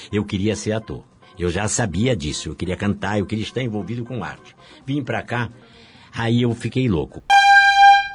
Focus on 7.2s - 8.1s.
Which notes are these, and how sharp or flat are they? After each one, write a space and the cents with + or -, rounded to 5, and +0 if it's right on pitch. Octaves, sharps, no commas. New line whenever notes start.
G5 +30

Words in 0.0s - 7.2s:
Eu queria ser ator. Eu já sabia disso, eu queria cantar, eu queria estar envolvido com arte. Vim para cá, aí eu fiquei louco